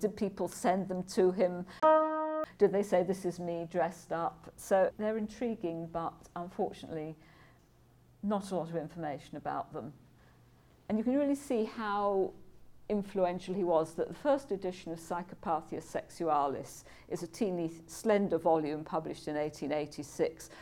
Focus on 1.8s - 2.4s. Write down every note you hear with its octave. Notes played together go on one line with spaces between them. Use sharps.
D#4